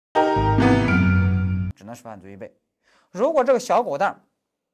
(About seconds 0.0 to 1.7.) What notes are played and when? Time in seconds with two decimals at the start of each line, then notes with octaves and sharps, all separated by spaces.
0.15 D#4 G4 A#4
0.36 G#1
0.58 C3 E3 B3
0.88 G#1 F#2 F6 D7